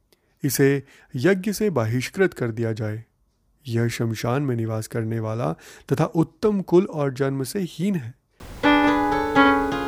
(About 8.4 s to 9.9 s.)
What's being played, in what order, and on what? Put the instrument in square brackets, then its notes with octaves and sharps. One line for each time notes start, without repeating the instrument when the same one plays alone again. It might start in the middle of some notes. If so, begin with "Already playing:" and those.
[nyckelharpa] D4 [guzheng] G#4 B4
[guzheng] G#4 B4
A4 C#5
[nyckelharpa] C#4 [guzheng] G#4 B4
[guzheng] F4 G#4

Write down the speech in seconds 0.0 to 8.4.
इसे यज्ञ से बहिष्कृत कर दिया जाए। यह शमशान में निवास करने वाला तथा उत्तम कुल और जन्म से हीन है।